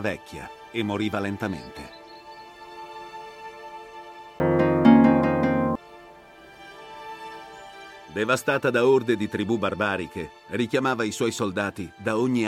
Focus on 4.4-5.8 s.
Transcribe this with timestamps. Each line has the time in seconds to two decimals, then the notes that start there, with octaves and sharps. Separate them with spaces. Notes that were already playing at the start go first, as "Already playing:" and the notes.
Already playing: F2 D#3
4.59 C4 D#4
4.85 A#3 C#4
5.04 C4 D#4
5.23 C4 D#4
5.43 C4